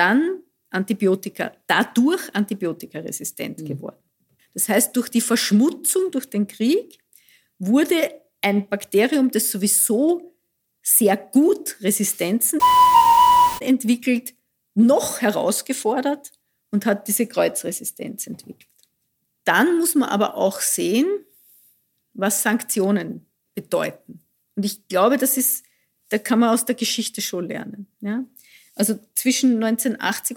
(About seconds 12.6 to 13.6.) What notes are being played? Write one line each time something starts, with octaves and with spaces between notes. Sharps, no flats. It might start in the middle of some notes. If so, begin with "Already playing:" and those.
B5
A#5
A#5
B5